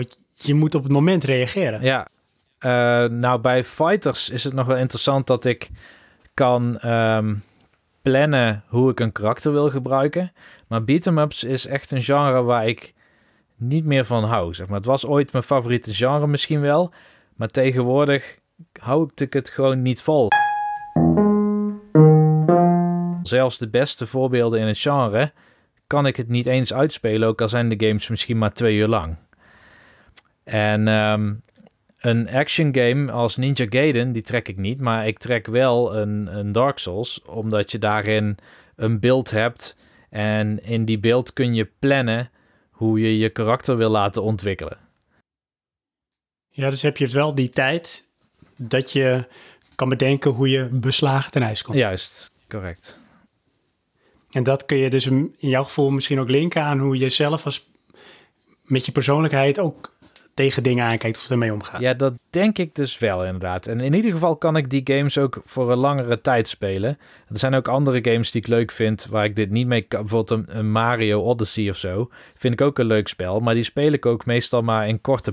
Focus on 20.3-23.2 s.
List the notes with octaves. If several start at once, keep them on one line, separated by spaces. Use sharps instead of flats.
G#5
E2
G#3
D#3
F3